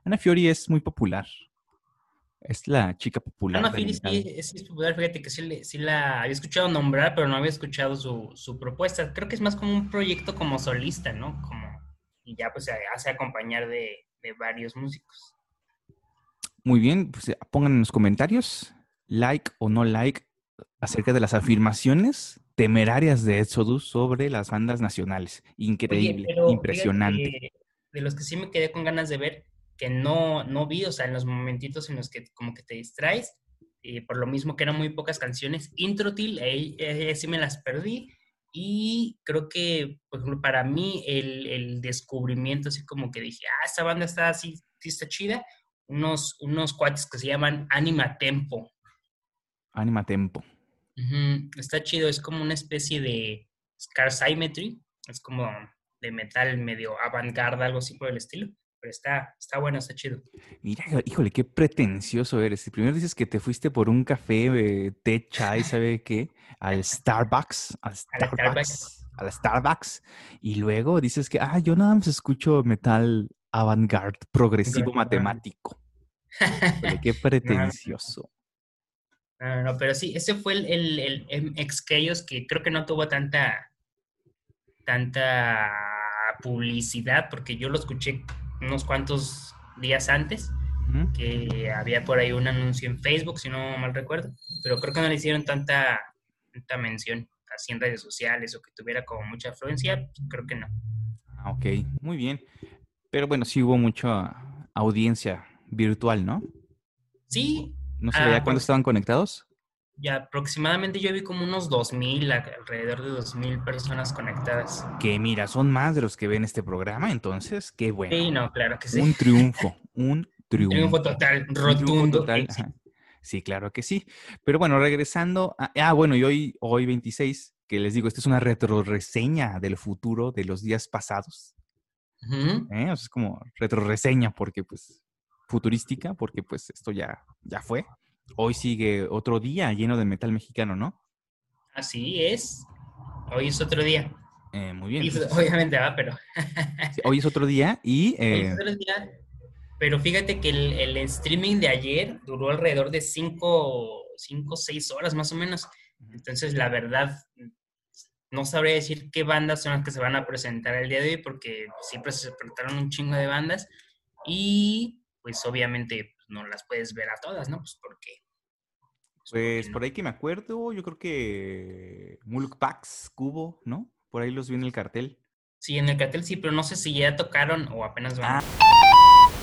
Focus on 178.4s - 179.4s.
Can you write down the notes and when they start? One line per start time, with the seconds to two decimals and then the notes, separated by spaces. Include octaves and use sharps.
178.62 A5
178.73 A#5
178.83 G5
178.94 B5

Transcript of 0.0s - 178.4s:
Ana Fiori es muy popular. Es la chica popular. Ana Fiori sí, es, popular, fíjate que sí, la había escuchado nombrar, pero no había escuchado su, propuesta. Creo que es más como un proyecto como solista, ¿no? Como, y ya pues se hace acompañar de, varios músicos. Muy bien, pues eh, pongan en los comentarios like o no like acerca de las afirmaciones temerarias de Exodus sobre las bandas nacionales. Increíble, impresionante. De los que sí me quedé con ganas de ver, que no, no vi, o sea, en los momentitos en los que como que te distraes, y por lo mismo que eran muy pocas canciones, Introtil, ahí, sí me las perdí, y creo que, por ejemplo, para mí el, el, descubrimiento, así como que dije, ah, esta banda está así, sí está chida, unos, unos cuates que se llaman Anima Tempo. Anima Tempo. Está chido, es como una especie de Scar Symmetry, es como de metal medio avant-garde, algo así por el estilo pero está, está bueno, está chido. Mira, híjole, qué pretencioso eres. Primero dices que te fuiste por un café, eh, té, chai, ¿sabe qué? Al Starbucks, al Starbucks, a la Starbucks, y luego dices que, ah, yo nada más escucho metal avant-garde, progresivo matemático. qué pretencioso. No, no, no, pero sí, ese fue el, el, el ex que creo que no tuvo tanta, tanta publicidad, porque yo lo escuché unos cuantos días antes, que había por ahí un anuncio en Facebook, si no mal recuerdo, pero creo que no le hicieron tanta, tanta mención así en redes sociales o que tuviera como mucha afluencia, creo que no. Ah, ok, muy bien. Pero bueno, sí hubo mucha audiencia virtual, ¿no? Sí. ¿No sabía ah, cuándo estaban conectados? Ya aproximadamente yo vi como unos 2.000, alrededor de 2.000 personas conectadas. Que mira, son más de los que ven este programa, entonces qué bueno. Sí, no, claro que sí. Un triunfo, un triunfo. triunfo total, rotundo. Total. Sí, claro que sí. Pero bueno, regresando. A, ah, bueno, y hoy, hoy 26, que les digo, esta es una retroreseña del futuro de los días pasados. ¿Eh? O sea, es como retroreseña porque, pues, futurística, porque, pues, esto ya, ya fue hoy sigue otro día lleno de metal mexicano, ¿no? Así es. Hoy es otro día. Eh, muy bien. obviamente va, pero. hoy es otro día y. Hoy es eh, otro día. Pero fíjate que el, streaming de ayer duró alrededor de 5 o 6 horas más o menos. Entonces, la verdad, no sabría decir qué bandas son las que se van a presentar el día de hoy porque siempre se presentaron un chingo de bandas y pues obviamente no las puedes ver a todas, ¿no? Pues porque... Pues, pues por ahí que me acuerdo, yo creo que Mulk Pax, Cubo, ¿no? Por ahí los vi en el cartel. Sí, en el cartel sí, pero no sé si ya tocaron o apenas van a